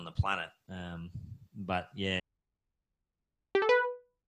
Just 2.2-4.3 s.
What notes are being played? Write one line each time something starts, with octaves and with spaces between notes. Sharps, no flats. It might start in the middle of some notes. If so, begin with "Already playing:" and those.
G4
A4
B4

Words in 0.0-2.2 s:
the planet. Um, but yeah,